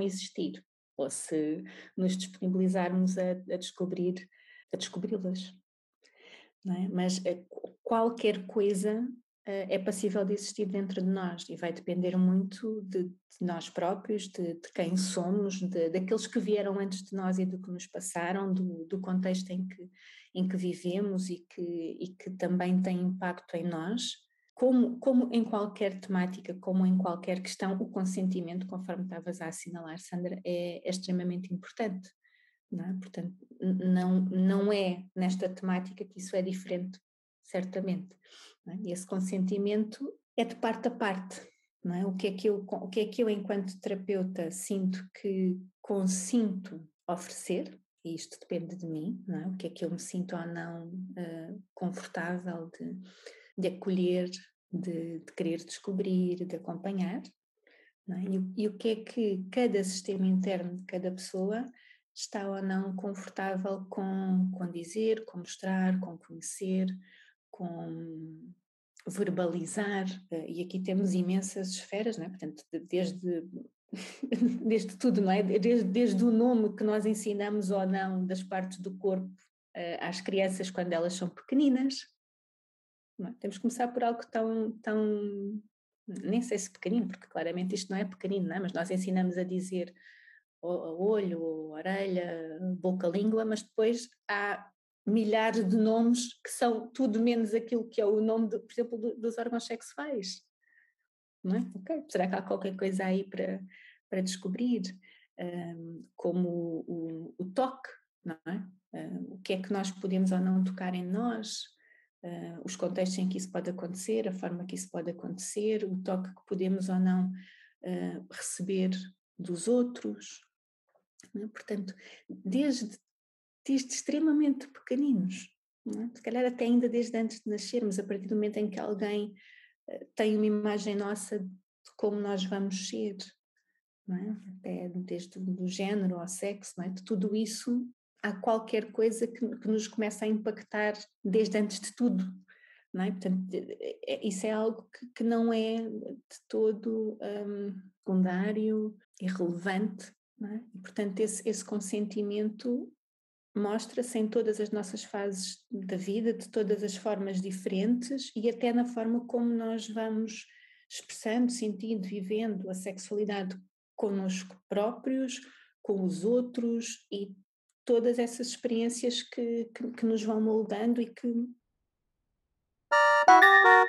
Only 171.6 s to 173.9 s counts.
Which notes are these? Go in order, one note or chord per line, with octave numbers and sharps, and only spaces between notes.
D5 A#5 F6
E4 F#4 E5 F#5
G4 A6 A#6
F#4 A#4